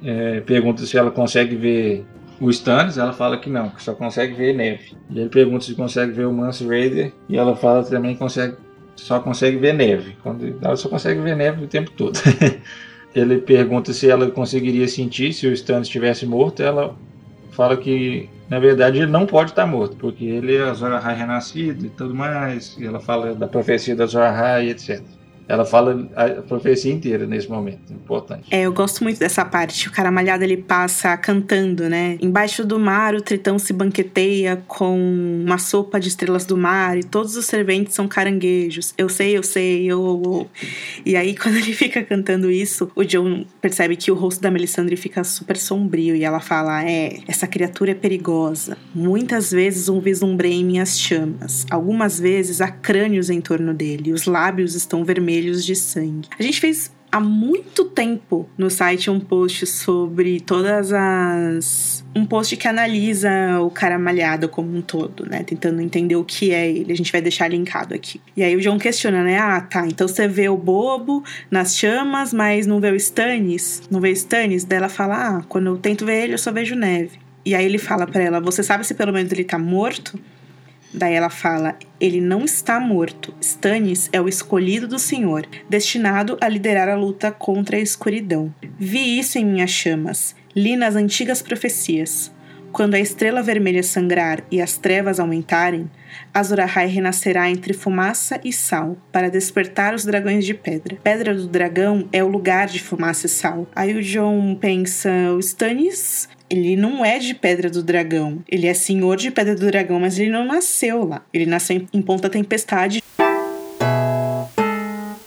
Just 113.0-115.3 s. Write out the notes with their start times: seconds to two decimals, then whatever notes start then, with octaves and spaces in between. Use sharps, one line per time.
113.19 E4 G4 A5
113.80 B2 G#4 E5
114.58 G#3 A4